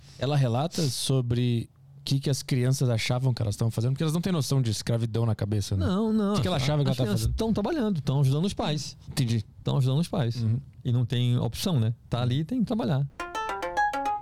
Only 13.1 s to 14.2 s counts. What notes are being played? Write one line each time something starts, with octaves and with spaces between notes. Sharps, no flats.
F4
A4
G3
F3
G#5
C#4
G#4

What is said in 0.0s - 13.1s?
Ela relata sobre o que, que as crianças achavam que elas estavam fazendo, porque elas não têm noção de escravidão na cabeça, né? Não, não. O que que ela achava que ela tava fazendo? Estão trabalhando, estão ajudando os pais. Entendi. Estão ajudando os pais. Uhum. E não tem opção, né? Tá ali tem que trabalhar.